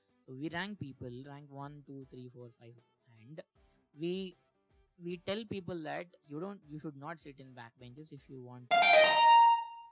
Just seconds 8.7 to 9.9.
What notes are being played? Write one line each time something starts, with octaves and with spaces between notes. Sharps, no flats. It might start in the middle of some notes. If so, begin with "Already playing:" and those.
F5
G5
D#5
A#5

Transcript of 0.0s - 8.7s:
So we rank people rank one, two, three, four, five, and we we tell people that you don't you should not sit in backbenches if you want